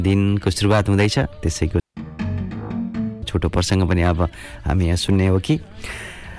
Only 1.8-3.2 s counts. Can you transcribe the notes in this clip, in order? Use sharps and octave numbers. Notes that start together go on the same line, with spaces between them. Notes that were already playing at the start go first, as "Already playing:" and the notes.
D#2 D#3
F#1 G#3
F#3
G#1 D#2
F#3 A#3
A2 A3